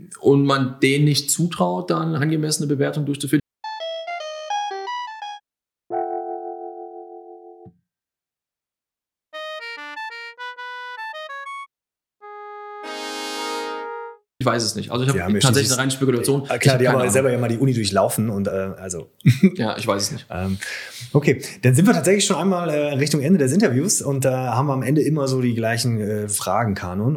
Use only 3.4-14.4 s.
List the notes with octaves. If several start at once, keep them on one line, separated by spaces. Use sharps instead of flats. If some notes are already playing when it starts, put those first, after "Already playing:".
A5
E5
F5
D#5
G#5
G4
B5
A5
G#5
F4 A4 E5 F#5 G5
D#5
A#4
D4
A5
A#4
B4
B4
A5
D#5
C#5
C#6
G#4
A#3 C4 D#4
A#4